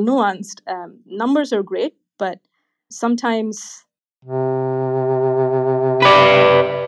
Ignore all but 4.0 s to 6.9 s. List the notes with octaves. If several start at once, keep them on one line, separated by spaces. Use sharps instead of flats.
C3
B4 D5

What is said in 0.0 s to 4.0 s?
nuanced. Um, numbers are great but sometimes